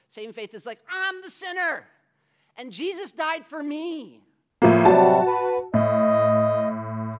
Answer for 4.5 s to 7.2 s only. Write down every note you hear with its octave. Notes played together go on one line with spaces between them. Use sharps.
A2 F3 A#3
C3 F#3 G3 F#4 A5
B4
A2 D#5